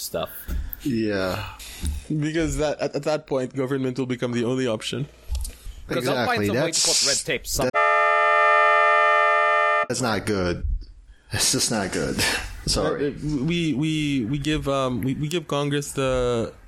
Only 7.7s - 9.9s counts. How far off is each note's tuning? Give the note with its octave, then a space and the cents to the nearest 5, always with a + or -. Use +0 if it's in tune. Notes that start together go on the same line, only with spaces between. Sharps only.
A4 -45 D5 +40 F5 -40